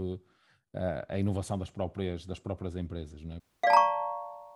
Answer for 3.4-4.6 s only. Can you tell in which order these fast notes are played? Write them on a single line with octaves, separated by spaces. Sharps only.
F5 D5 A5 A#5 C#6